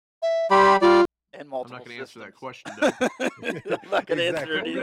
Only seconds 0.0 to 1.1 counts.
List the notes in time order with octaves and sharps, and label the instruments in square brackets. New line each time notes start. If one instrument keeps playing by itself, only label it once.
[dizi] E5
[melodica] G3 G4 B5 [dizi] C6
[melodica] G3 D5 [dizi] F4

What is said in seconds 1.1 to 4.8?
And I'm not going to answer that question. I'm not going to answer it either.